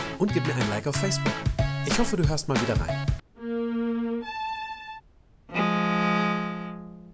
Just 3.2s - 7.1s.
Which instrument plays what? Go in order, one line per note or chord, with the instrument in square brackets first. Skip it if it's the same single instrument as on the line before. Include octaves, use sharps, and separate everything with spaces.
[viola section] A#3
A5
[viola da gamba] F3 G#3